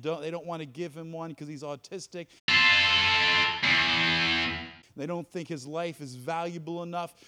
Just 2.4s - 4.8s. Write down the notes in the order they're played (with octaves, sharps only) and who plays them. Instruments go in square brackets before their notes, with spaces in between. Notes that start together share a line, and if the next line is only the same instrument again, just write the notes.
[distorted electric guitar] F4 A4
E2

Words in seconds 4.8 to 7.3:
They don't think his life is valuable enough.